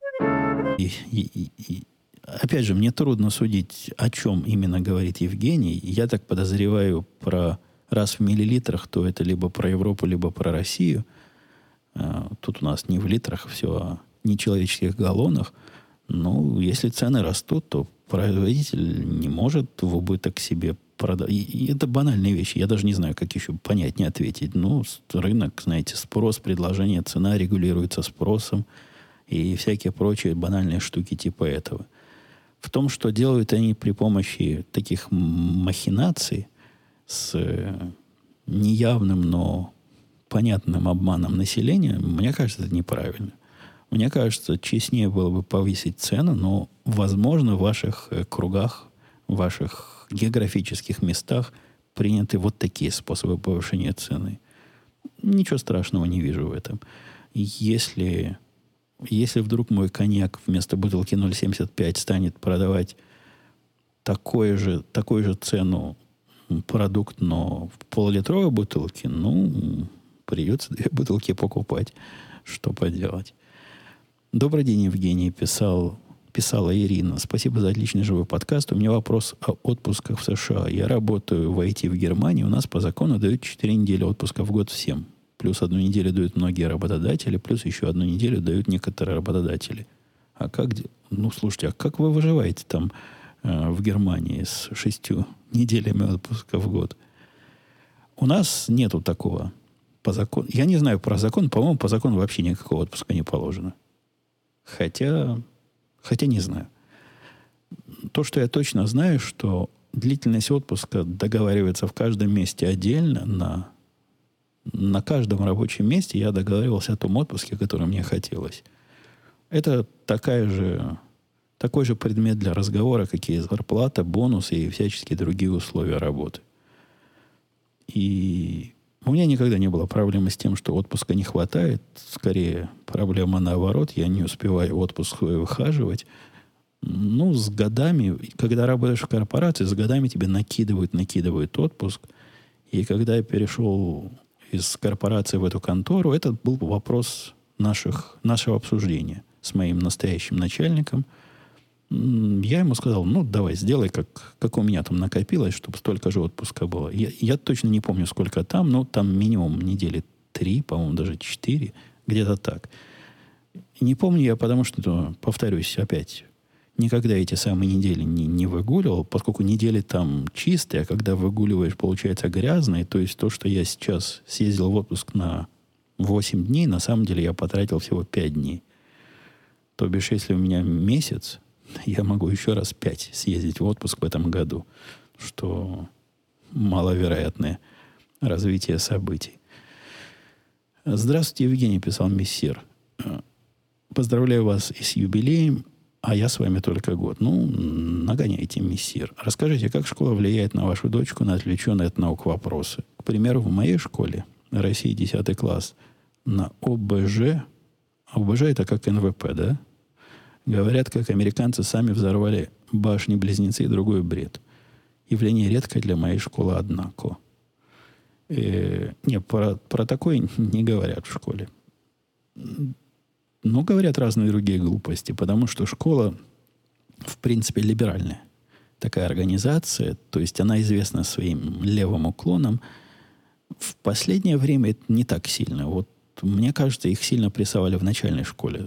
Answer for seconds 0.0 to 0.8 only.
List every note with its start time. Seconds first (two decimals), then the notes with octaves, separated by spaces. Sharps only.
0.02 C#5
0.11 C5
0.20 D#2 C#3 G#3 C#4 E4 A4
0.56 A4
0.63 C5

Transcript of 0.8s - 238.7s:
и, и, и, опять же, мне трудно судить, о чем именно говорит Евгений. Я так подозреваю про раз в миллилитрах, то это либо про Европу, либо про Россию. А, тут у нас не в литрах все, а не человеческих галлонах. Ну, если цены растут, то производитель не может в убыток себе продать. И, это банальные вещи. Я даже не знаю, как еще понять, не ответить. Ну, рынок, знаете, спрос, предложение, цена регулируется спросом и всякие прочие банальные штуки типа этого. В том, что делают они при помощи таких махинаций, с э, неявным, но понятным обманом населения, мне кажется, это неправильно. Мне кажется, честнее было бы повысить цену, но, возможно, в ваших э, кругах, в ваших географических местах приняты вот такие способы повышения цены. Ничего страшного не вижу в этом. Если, если вдруг мой коньяк вместо бутылки 0,75 станет продавать такой же, такую же цену продукт, но в полулитровой бутылке, ну, придется две бутылки покупать. Что поделать. Добрый день, Евгений, писал, писала Ирина. Спасибо за отличный живой подкаст. У меня вопрос о отпусках в США. Я работаю в IT в Германии. У нас по закону дают 4 недели отпуска в год всем. Плюс одну неделю дают многие работодатели, плюс еще одну неделю дают некоторые работодатели. А как... Ну, слушайте, а как вы выживаете там э, в Германии с шестью неделями отпуска в год. У нас нету такого по закону. Я не знаю про закон. По-моему, по закону вообще никакого отпуска не положено. Хотя, хотя не знаю. То, что я точно знаю, что длительность отпуска договаривается в каждом месте отдельно. На, на каждом рабочем месте я договаривался о том отпуске, который мне хотелось. Это такая же такой же предмет для разговора, какие зарплата, бонусы и всяческие другие условия работы. И у меня никогда не было проблемы с тем, что отпуска не хватает. Скорее, проблема наоборот. Я не успеваю отпуск выхаживать. Ну, с годами, когда работаешь в корпорации, с годами тебе накидывают, накидывают отпуск. И когда я перешел из корпорации в эту контору, этот был вопрос наших, нашего обсуждения с моим настоящим начальником, я ему сказал, ну, давай, сделай, как, как у меня там накопилось, чтобы столько же отпуска было. Я, я точно не помню, сколько там, но там минимум недели три, по-моему, даже четыре, где-то так. Не помню я, потому что, повторюсь опять, никогда эти самые недели не, не выгуливал, поскольку недели там чистые, а когда выгуливаешь, получается грязные. То есть то, что я сейчас съездил в отпуск на 8 дней, на самом деле я потратил всего 5 дней. То бишь, если у меня месяц, я могу еще раз 5 съездить в отпуск в этом году, что маловероятное развитие событий. Здравствуйте, Евгений, писал мессир. Поздравляю вас и с юбилеем, а я с вами только год. Ну, нагоняйте, мессир. Расскажите, как школа влияет на вашу дочку на отвлеченные от наук вопросы? К примеру, в моей школе, России 10 класс, на ОБЖ, ОБЖ это как НВП, да? Говорят, как американцы сами взорвали башни-близнецы и другой бред. Явление редкое для моей школы, однако. Э, не, про, про такое не говорят в школе. Но говорят разные другие глупости, потому что школа, в принципе, либеральная. Такая организация, то есть она известна своим левым уклоном. В последнее время это не так сильно. Вот мне кажется, их сильно прессовали в начальной школе